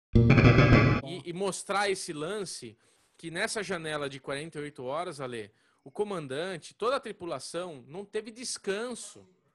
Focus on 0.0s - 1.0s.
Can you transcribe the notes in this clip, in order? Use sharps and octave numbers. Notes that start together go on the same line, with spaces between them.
A#2
C3
G#2
A#2
A#2
G#2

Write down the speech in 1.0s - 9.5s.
É e, e, mostrar esse lance que nessa janela de 48 horas, Ale, o comandante, toda a tripulação não teve descanso.